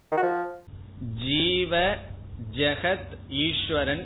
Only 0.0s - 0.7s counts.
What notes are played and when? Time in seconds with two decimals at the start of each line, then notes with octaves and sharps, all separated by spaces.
0.11 D#3
0.17 F#4
0.22 F3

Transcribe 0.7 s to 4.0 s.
ஜீவ ஜெகத் ஈஸ்வரன்